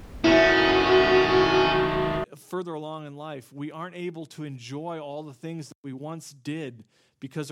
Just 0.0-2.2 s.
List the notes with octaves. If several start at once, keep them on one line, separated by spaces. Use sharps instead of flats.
D#3 A3 C#4 E4 F#4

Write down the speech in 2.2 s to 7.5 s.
further along in life, we aren't able to enjoy all the things that we once did because